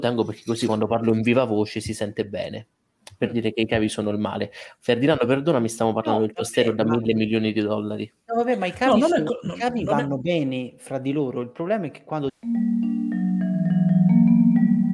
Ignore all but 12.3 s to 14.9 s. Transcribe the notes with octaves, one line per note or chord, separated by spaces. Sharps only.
A#3
G3
D4
F#3
E3
F#3
E3
F#3
A#3
B3
G3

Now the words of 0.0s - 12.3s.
tengo perché così quando parlo in viva voce si sente bene per dire che i cavi sono il male Ferdinando perdonami stiamo parlando No, del stereo da ma- mille milioni di dollari No, vabbè, ma i cavi, non è sono- no, i cavi non è- vanno bene fra di loro. Il problema è che quando